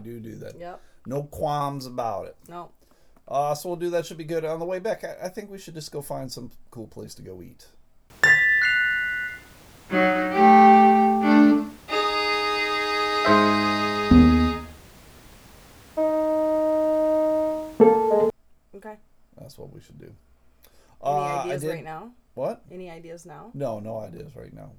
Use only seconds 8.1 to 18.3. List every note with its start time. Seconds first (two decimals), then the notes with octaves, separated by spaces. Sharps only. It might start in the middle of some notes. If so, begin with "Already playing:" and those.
8.24 A6 B6 F7
8.62 F#6 C7 F7
9.90 F#3 D#4
10.32 A3 G4
11.23 A3 D4
11.89 D#4 G#4
13.25 G#2 C5 E5
14.11 D#2 B3
15.97 D#4
17.80 A#3 A4
18.10 G#3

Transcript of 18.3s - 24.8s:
Okay. That's what we should do. Any Uh, I ideas did- right now? What? Any ideas now? No, no ideas right now.